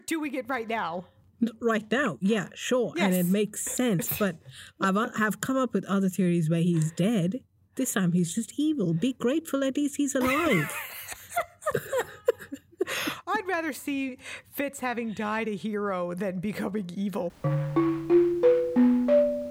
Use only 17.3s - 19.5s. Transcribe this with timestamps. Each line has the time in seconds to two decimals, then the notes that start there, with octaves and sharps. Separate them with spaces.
17.44 D3
17.76 E4
18.10 F4
18.43 B4
18.76 B3
19.08 D5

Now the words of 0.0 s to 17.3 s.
doing it right now. Right now, yeah, sure, and it makes sense. But I've uh, have come up with other theories where he's dead. This time he's just evil. Be grateful at least he's alive. I'd rather see Fitz having died a hero than becoming evil.